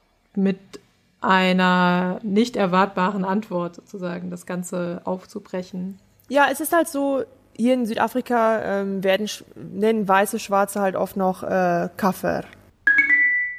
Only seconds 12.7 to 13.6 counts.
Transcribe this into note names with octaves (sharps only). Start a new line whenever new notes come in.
G#6
C#7
B6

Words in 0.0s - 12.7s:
mit einer nicht erwartbaren Antwort sozusagen das Ganze aufzubrechen. Ja, es ist halt so, hier in Südafrika ähm, werden nennen weiße Schwarze halt oft noch äh, Kaffer